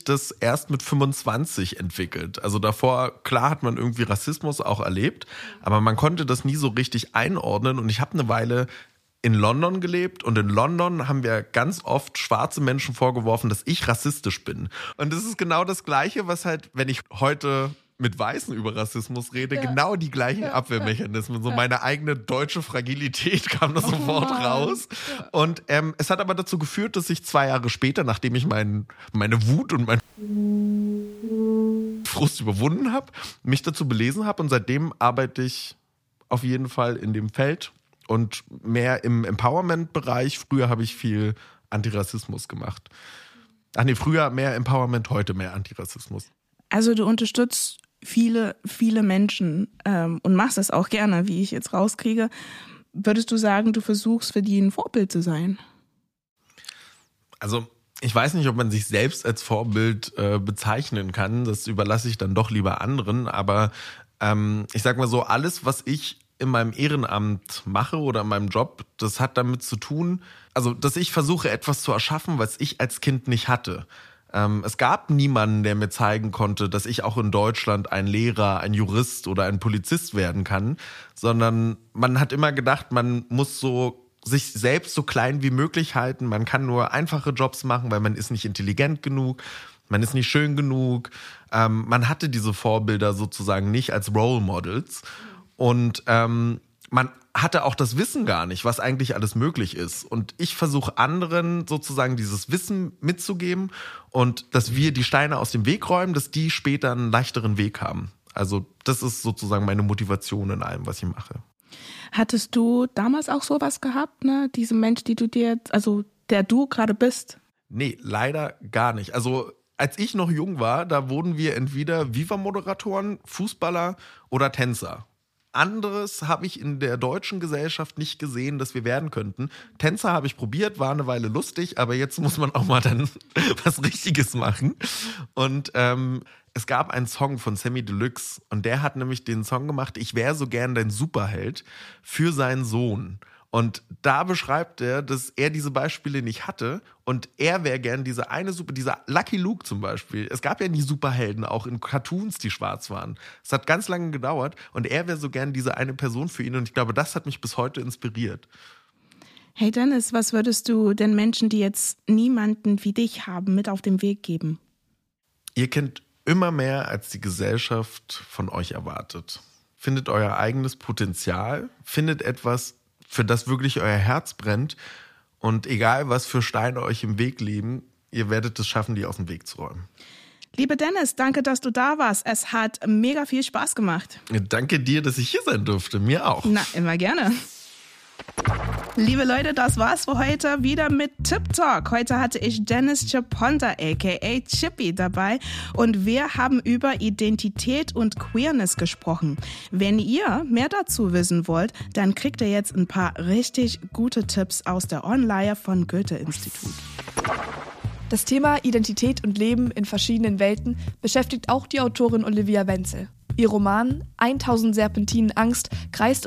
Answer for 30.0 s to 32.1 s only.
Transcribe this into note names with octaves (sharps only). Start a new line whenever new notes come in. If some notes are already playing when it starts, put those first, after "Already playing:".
G#3
A3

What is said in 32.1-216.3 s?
Frust überwunden habe, mich dazu belesen habe. Und seitdem arbeite ich auf jeden Fall in dem Feld und mehr im Empowerment-Bereich. Früher habe ich viel Antirassismus gemacht. Ach nee, früher mehr Empowerment, heute mehr Antirassismus. Also du unterstützt viele, viele Menschen ähm, und machst es auch gerne, wie ich jetzt rauskriege. Würdest du sagen, du versuchst für die ein Vorbild zu sein? Also ich weiß nicht, ob man sich selbst als Vorbild äh, bezeichnen kann. Das überlasse ich dann doch lieber anderen. Aber ähm, ich sag mal so, alles, was ich in meinem Ehrenamt mache oder in meinem Job, das hat damit zu tun, also dass ich versuche, etwas zu erschaffen, was ich als Kind nicht hatte. Ähm, es gab niemanden, der mir zeigen konnte, dass ich auch in Deutschland ein Lehrer, ein Jurist oder ein Polizist werden kann, sondern man hat immer gedacht, man muss so sich selbst so klein wie möglich halten. Man kann nur einfache Jobs machen, weil man ist nicht intelligent genug, man ist nicht schön genug. Ähm, man hatte diese Vorbilder sozusagen nicht als Role Models. Und ähm, man hatte auch das Wissen gar nicht, was eigentlich alles möglich ist. Und ich versuche anderen sozusagen dieses Wissen mitzugeben und dass wir die Steine aus dem Weg räumen, dass die später einen leichteren Weg haben. Also das ist sozusagen meine Motivation in allem, was ich mache. Hattest du damals auch sowas gehabt, ne? Diese Mensch, die du dir, also der du gerade bist? Nee, leider gar nicht. Also als ich noch jung war, da wurden wir entweder Viva-Moderatoren, Fußballer oder Tänzer anderes habe ich in der deutschen Gesellschaft nicht gesehen, dass wir werden könnten. Tänzer habe ich probiert, war eine Weile lustig, aber jetzt muss man auch mal dann was Richtiges machen. Und ähm, es gab einen Song von Sammy Deluxe und der hat nämlich den Song gemacht, Ich wäre so gern dein Superheld für seinen Sohn. Und da beschreibt er, dass er diese Beispiele nicht hatte und er wäre gern diese eine Super, dieser Lucky Luke zum Beispiel. Es gab ja nie Superhelden, auch in Cartoons, die schwarz waren. Es hat ganz lange gedauert und er wäre so gern diese eine Person für ihn und ich glaube, das hat mich bis heute inspiriert. Hey Dennis, was würdest du den Menschen, die jetzt niemanden wie dich haben, mit auf den Weg geben? Ihr kennt immer mehr, als die Gesellschaft von euch erwartet. Findet euer eigenes Potenzial, findet etwas, für das wirklich euer Herz brennt Und egal, was für Steine euch im Weg liegen, ihr werdet es schaffen, die aus dem Weg zu räumen. Liebe Dennis, danke, dass du da warst. Es hat mega viel Spaß gemacht. Danke dir, dass ich hier sein durfte. Mir auch. Na, immer gerne. Liebe Leute, das war's für heute wieder mit Tip Talk. Heute hatte ich Dennis Chaponta aka Chippy dabei und wir haben über Identität und Queerness gesprochen. Wenn ihr mehr dazu wissen wollt, dann kriegt ihr jetzt ein paar richtig gute Tipps aus der Online von Goethe-Institut. Das Thema Identität und Leben in verschiedenen Welten beschäftigt auch die Autorin Olivia Wenzel. Ihr Roman 1000 Serpentinen Angst kreist